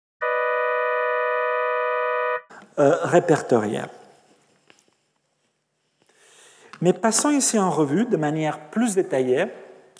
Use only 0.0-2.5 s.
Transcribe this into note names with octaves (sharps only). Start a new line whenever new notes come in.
B4 D5 D#5